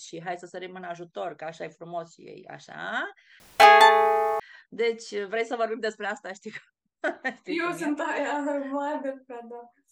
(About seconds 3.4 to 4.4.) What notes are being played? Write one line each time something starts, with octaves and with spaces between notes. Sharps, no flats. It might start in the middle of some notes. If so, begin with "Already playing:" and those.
A3 E4 G#4 G#5
A5